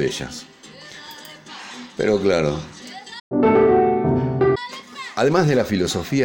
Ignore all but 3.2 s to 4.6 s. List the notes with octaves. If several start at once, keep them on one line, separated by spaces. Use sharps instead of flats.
B2 G3 D4
A3 A4
G4
F#4
D2 C3 G3
G4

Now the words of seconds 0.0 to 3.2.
ellas. Pero claro,